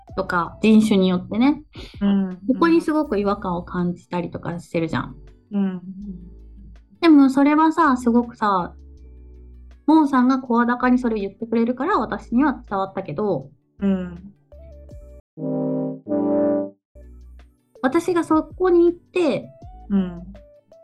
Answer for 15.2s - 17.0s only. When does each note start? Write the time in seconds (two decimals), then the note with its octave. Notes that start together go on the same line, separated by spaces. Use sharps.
15.36 D#3 G3 C4
16.07 A2 G3 D4